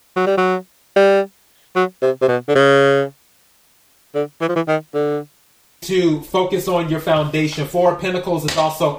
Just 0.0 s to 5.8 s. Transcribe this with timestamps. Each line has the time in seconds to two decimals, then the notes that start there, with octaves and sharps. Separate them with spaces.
0.16 F#3
0.27 G3
0.37 F#3
0.96 G3
1.76 F#3
2.02 C3
2.22 C3
2.28 B2
2.48 D3
2.55 C#3
4.15 D3
4.41 E3
4.49 F3
4.56 E3
4.68 D#3
4.94 D3